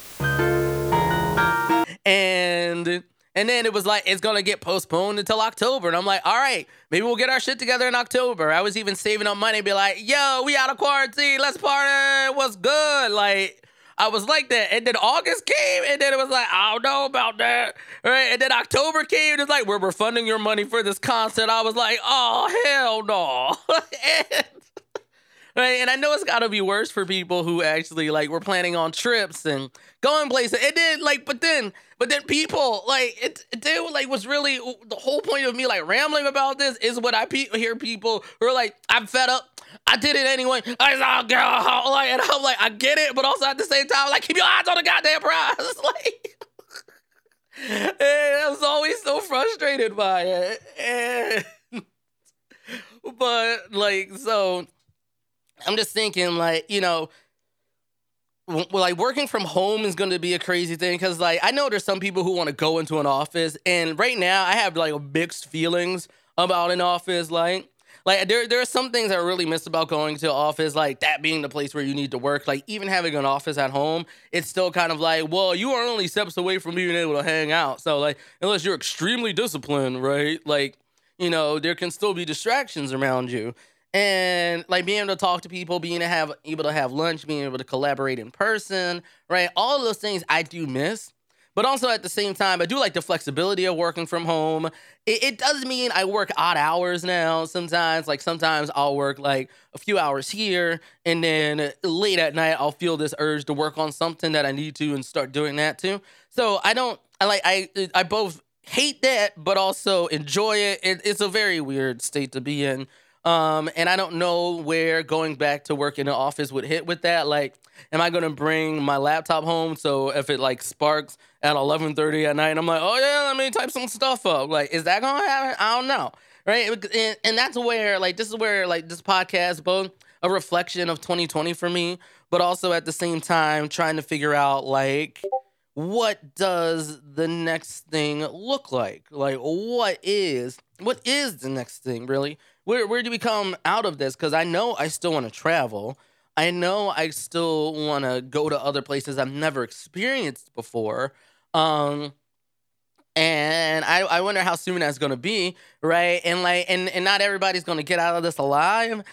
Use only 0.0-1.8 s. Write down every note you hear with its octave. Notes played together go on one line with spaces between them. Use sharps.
C#2 D#5 G6
F4 A4
E1 G#4 A#4 A#5
F#6 A#6
A#5 D6 F6 G6 G#6 A#6
E4 A#4 F5 A#5 F6